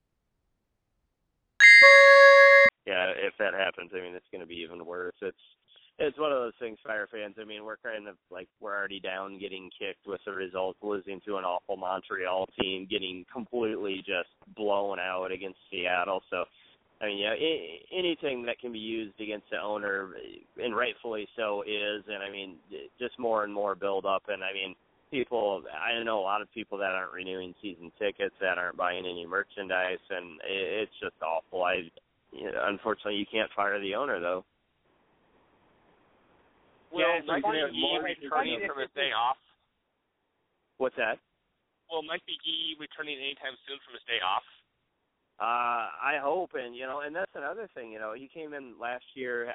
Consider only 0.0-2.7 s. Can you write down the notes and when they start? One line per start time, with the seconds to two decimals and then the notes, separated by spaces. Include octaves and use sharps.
1.60 G#6 A#6 C7
1.83 C#5